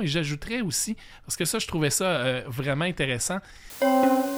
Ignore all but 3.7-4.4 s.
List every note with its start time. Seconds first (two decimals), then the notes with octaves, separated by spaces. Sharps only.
3.81 C4 C#5
4.03 C#4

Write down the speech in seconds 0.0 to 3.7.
Et j'ajouterais aussi, parce que ça, je trouvais ça euh, vraiment intéressant,